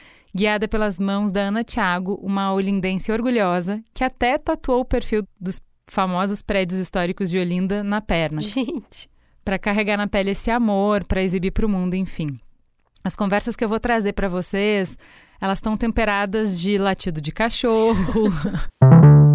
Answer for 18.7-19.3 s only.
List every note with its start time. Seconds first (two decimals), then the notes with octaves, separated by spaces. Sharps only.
18.82 C3
18.91 E3
19.03 D2 D3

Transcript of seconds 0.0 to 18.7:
guiada pelas mãos da Ana Thiago, uma olindense orgulhosa, que até tatuou o perfil dos famosos prédios históricos de Olinda na perna. Gente, para carregar na pele esse amor, para exibir para o mundo, enfim. As conversas que eu vou trazer para vocês, elas estão temperadas de latido de cachorro,